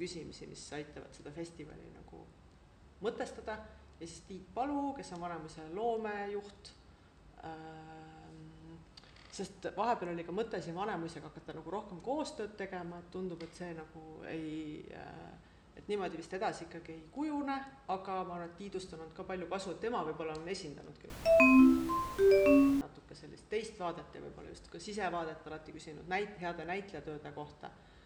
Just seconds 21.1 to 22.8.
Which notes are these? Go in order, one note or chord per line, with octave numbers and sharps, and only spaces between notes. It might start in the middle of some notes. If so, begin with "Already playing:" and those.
E5
C4
E4
C6
G4
D5
C#4